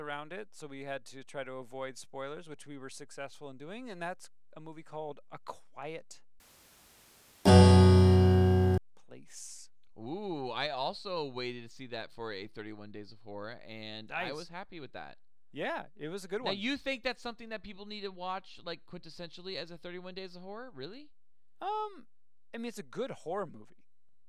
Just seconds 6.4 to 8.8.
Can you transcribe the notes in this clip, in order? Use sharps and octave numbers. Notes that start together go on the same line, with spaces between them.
F#2 B2